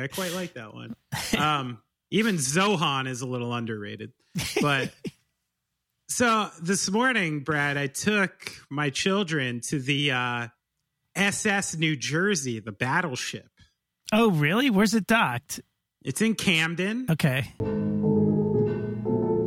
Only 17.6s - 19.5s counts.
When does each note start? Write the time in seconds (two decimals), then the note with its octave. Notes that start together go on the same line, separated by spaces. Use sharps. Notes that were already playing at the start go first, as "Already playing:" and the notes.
Already playing: G#1 G#2 D#3 G#3 A4
18.03 G#1 G#2 D#3 G#3 A4
18.16 G#4
18.29 G#4
18.41 A4
18.54 A#1 A#2 F3 A#3 G#4
19.05 A#1 A#2 F3 A#3 A4
19.22 A4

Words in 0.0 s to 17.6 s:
I quite like that one. Um, even Zohan is a little underrated. But so this morning, Brad, I took my children to the uh, SS New Jersey, the battleship. Oh, really? Where's it docked? It's in Camden, Okay.